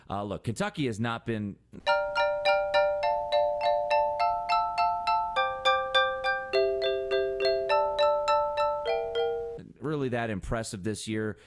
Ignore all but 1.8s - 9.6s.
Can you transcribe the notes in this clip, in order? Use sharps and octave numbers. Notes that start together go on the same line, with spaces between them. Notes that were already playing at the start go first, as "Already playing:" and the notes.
D5 G5 A#5 F6
D5 G5 A#5 F6
D5 G5 A#5 F6
D5 G5 A#5 F6
D5 F5 A5
D5 F5 A5
D5 F5 A5
D5 F5 A5
F5 A5 E6
F5 A5 E6
F5 A5 E6
F5 A5 E6
C5 G5 D6 G6
C5 G5 D6 G6
C5 G5 D6 G6
C5 G5 D6 G6
G4 C5 E5
G4 C5 E5
G4 C5 E5
G4 C5 E5
D5 A5 E6
D5 A5 E6
D5 A5 E6
D5 A5 E6
A#4 E5 G5
A#4 E5 G5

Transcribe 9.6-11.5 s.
really that impressive this year.